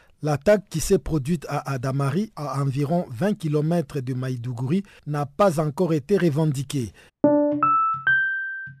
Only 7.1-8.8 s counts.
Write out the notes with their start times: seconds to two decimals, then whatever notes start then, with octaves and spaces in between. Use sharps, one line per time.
7.24 D4
7.63 E6
8.07 G6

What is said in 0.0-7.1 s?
L'attaque qui s'est produite à Adamari, à environ 20 km de Maïdougouri, n'a pas encore été revendiquée